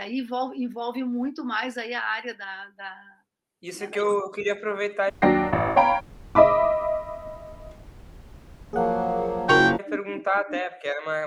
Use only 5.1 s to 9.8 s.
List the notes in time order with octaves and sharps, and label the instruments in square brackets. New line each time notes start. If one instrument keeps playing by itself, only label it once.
[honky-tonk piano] D#2 F#3 D4 G5 A#6 C7
A1
C#5 F5 G5 A#5 B5
D#5 E5 B5 D6
[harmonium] F3 F#3 A#3 [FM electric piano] G#4 F#5
[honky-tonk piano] F#1 C#6 F7 [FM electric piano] E4 F#4 A#4 [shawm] G5